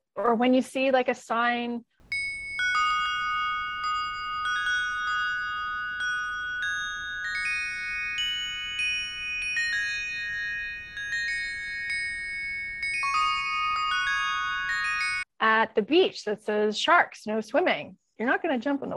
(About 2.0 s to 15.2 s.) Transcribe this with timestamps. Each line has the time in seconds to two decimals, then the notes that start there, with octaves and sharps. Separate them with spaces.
2.12 C#7
2.59 F#6
2.75 D#6
2.91 D#6
3.06 F#6
3.84 D#6
4.45 F#6
4.56 G#6
4.66 F#6
5.07 D#6
6.00 F#6
6.62 G#6
7.24 A#6
7.35 C#7
7.45 D#7
8.18 F#7
8.79 D#7
9.42 D#7
9.57 A#6
9.73 G#6
10.97 G#6
11.12 A#6
11.28 C#7
11.90 C#7
12.83 C#7
12.94 D#7
13.03 C#6
13.14 D#6
13.76 D#6
13.91 F#6
14.07 G#6
14.69 A#6
14.84 D#7
15.01 C#7